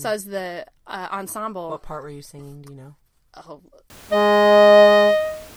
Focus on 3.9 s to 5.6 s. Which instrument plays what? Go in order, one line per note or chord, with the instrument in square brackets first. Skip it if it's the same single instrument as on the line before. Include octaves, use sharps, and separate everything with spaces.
[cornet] G#3 [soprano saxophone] D#5